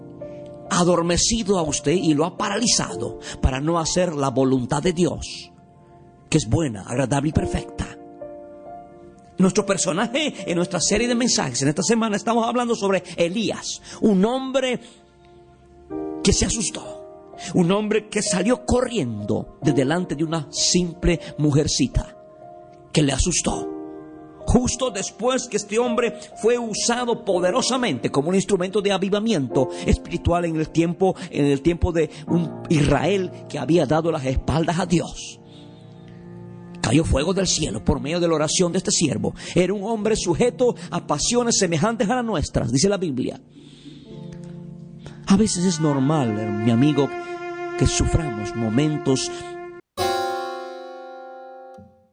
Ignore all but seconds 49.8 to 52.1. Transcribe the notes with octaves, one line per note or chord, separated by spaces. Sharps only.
C4 F4 F#4 C#5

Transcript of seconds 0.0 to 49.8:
adormecido a usted y lo ha paralizado para no hacer la voluntad de Dios, que es buena, agradable y perfecta. Nuestro personaje en nuestra serie de mensajes en esta semana estamos hablando sobre Elías, un hombre que se asustó un hombre que salió corriendo de delante de una simple mujercita que le asustó. Justo después que este hombre fue usado poderosamente como un instrumento de avivamiento espiritual en el tiempo, en el tiempo de un Israel que había dado las espaldas a Dios. Cayó fuego del cielo por medio de la oración de este siervo. Era un hombre sujeto a pasiones semejantes a las nuestras, dice la Biblia. A veces es normal, mi amigo, que suframos momentos